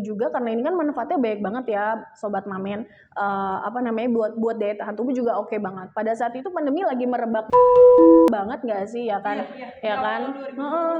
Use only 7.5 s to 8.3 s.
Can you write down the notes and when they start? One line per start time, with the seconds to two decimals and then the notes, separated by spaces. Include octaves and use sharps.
7.53 B4 B5
7.76 B4
7.98 E4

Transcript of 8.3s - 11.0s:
banget nggak sih ya kan? Iya, iya. Ya kan? Heeh,